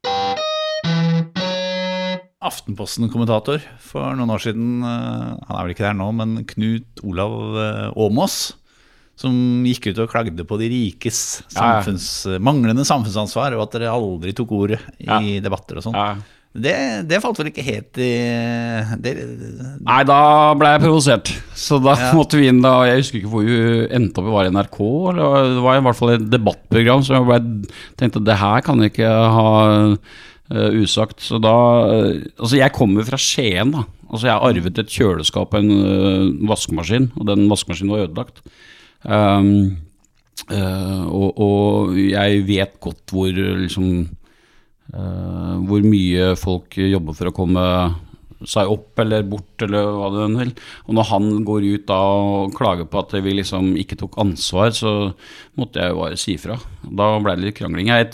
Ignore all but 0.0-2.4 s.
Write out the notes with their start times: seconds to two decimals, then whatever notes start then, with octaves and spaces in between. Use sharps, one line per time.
0.05 B4 G5
0.37 D#5
0.84 E3
1.36 F#3 C#5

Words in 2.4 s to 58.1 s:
Aftenposten-kommentator for noen år siden, han er vel ikke der nå, men Knut Olav Åmås, som gikk ut og klagde på de rikes Ja, ja. manglende samfunnsansvar, og at dere aldri tok ordet i Ja. debatter og sånn. Det, det falt vel ikke helt i det, Nei, da ble jeg provosert. Så da måtte vi inn da Jeg husker ikke hvor vi endte opp i, var det NRK? Eller det var i hvert fall et debattprogram som jeg bare tenkte det her kan jeg ikke ha uh, usagt. Så da eh, Altså, jeg kommer fra Skien, da. Altså, jeg har arvet et kjøleskap og en uh, vaskemaskin, og den vaskemaskinen var ødelagt. Um, uh, og, og jeg vet godt hvor liksom uh, hvor mye folk jobber for å komme seg opp eller bort, eller hva det vil. Og når han går ut da og klager på at vi liksom ikke tok ansvar, så måtte jeg jo bare si ifra. Da ble det litt krangling. Jeg